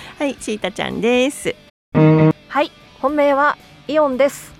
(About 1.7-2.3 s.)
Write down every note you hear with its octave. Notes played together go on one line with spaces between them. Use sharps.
D#3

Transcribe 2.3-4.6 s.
はい本命はイオンです。